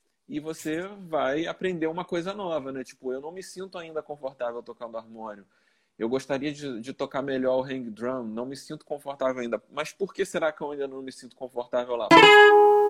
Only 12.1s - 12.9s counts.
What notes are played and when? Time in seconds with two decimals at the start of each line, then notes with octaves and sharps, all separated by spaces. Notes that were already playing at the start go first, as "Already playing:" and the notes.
12.11 E4
12.17 A4
12.22 G#4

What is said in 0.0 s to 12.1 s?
e você vai aprender uma coisa nova, né? Tipo, eu não me sinto ainda confortável tocando harmônio. Eu gostaria de, de, tocar melhor o hang drum, não me sinto confortável ainda. Mas por que será que eu ainda não me sinto confortável lá?